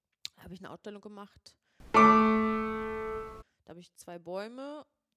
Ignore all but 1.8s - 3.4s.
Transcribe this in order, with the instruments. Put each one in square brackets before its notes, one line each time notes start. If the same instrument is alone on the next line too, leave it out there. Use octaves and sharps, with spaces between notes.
[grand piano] A3 D6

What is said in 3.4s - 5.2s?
Da habe ich zwei Bäume